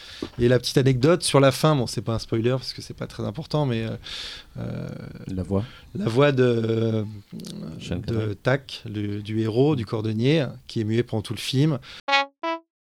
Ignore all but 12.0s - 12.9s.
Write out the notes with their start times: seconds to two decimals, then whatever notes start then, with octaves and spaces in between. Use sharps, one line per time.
12.09 C#4
12.43 E4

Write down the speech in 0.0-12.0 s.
Et la petite anecdote sur la fin, bon, c'est pas un spoiler parce que c'est pas très important, mais euh, euh, La voix. la voix de, de. Tac, le- du héros, du cordonnier, qui est muet pendant tout le film.